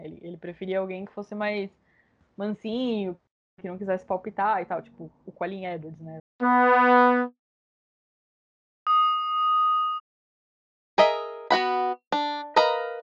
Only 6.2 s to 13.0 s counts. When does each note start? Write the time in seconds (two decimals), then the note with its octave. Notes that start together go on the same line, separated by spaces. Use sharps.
6.41 B3
8.87 D#6
10.98 G#4 A#4 D#5 E5
11.50 B3 F#4 F#5 B5
12.12 D4
12.56 A#4 B4 D#5 F5 A#5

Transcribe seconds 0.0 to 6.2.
Ele, ele preferia alguém que fosse mais mansinho, que não quisesse palpitar e tal, tipo o Colin Edwards, né?